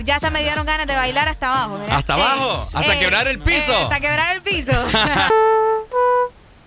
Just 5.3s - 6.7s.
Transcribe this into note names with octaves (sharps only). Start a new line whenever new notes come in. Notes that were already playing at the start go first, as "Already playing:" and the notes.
Already playing: A4
B4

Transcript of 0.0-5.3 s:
Ya hasta me dieron ganas de bailar hasta abajo. ¿verdad? Hasta abajo, hasta quebrar el piso. hasta quebrar el piso.